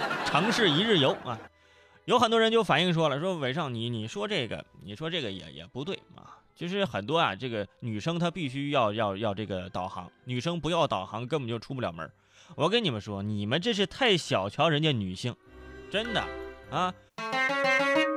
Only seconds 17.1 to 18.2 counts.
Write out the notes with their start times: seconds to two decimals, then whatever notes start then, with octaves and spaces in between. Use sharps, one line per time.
17.18 A3
17.32 C4
17.49 C#4
17.64 C4
17.79 C#4
17.95 D#4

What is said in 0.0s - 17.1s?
城市一日游啊，有很多人就反映说了，说伟少你你说这个，你说这个也也不对啊。其实很多啊，这个女生她必须要要要这个导航，女生不要导航根本就出不了门。我跟你们说，你们这是太小瞧人家女性，真的啊！